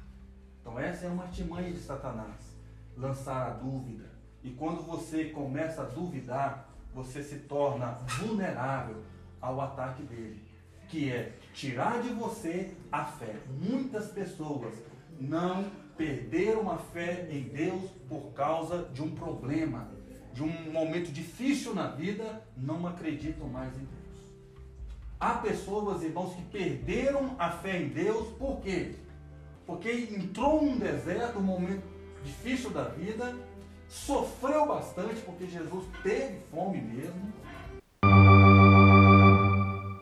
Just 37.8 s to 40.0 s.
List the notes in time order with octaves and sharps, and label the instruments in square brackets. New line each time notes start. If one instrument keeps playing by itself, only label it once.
[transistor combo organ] G2 D6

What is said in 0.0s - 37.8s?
Então essa é uma artimanha de Satanás, lançar a dúvida. E quando você começa a duvidar, você se torna vulnerável ao ataque dele, que é tirar de você a fé. Muitas pessoas não perderam a fé em Deus por causa de um problema de um momento difícil na vida, não acreditam mais em Deus. Há pessoas, irmãos, que perderam a fé em Deus, por quê? Porque entrou num deserto, um momento difícil da vida, sofreu bastante, porque Jesus teve fome mesmo.